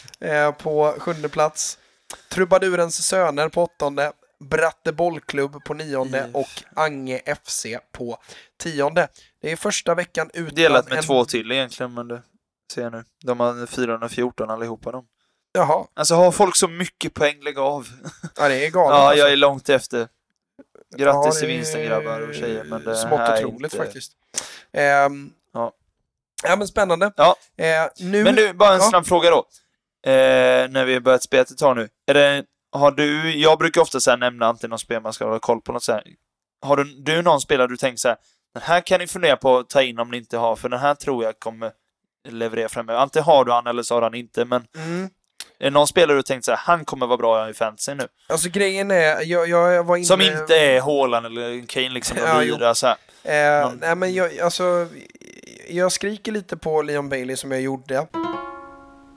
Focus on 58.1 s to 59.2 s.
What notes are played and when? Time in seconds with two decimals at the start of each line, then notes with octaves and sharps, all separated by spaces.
58.14 E4
58.23 F4
58.33 C#4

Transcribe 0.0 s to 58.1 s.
på sjunde plats. Trubadurens söner på åttonde, Bratte bollklubb på nionde Yes. och Ange FC på tionde. Det är första veckan utan Delat med en... två till egentligen, men det ser jag nu. De har 414 allihopa de. Jaha, Alltså har folk så mycket poäng, lägg av. ja, det är galet. Ja, alltså. jag är långt efter. Grattis Ja, till vinsten grabbar och tjejer, men det Smått här är otroligt inte... faktiskt. Ehm, Ja. ja, men spännande. Ja. Eh, nu... Men du, bara en Ja. snabb fråga då. Eh, när vi har börjat spela ett tag nu. Är det, har du, jag brukar ofta så här nämna antingen någon spel man ska hålla koll på något så här. Har du, du någon spelare du tänker så här, den här kan ni fundera på att ta in om ni inte har, för den här tror jag kommer leverera framöver. Antingen har du han eller så har han inte, men Mm är det någon spelare du tänkt så här, han kommer vara bra i fantasy nu? Alltså grejen är, jag, jag var inne... Som inte är Haaland eller Kane liksom, Ja, vidare så här. Eh, Nej men jag, alltså, jag skriker lite på Leon Bailey som jag gjorde.